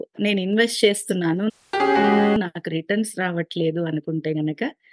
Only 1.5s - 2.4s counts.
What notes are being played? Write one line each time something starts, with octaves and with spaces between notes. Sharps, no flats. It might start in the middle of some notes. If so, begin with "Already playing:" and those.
G4
C#4 G#4
G#3 F#4
G4
G#3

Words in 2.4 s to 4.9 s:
నాకు రిటర్న్స్ రావట్లేదు అనుకుంటే గనక